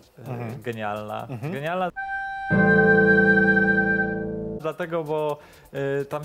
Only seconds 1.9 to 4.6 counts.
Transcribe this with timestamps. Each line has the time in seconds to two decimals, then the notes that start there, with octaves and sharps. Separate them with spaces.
1.97 G5
2.50 A1 G3 C5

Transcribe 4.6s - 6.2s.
dlatego, bo tam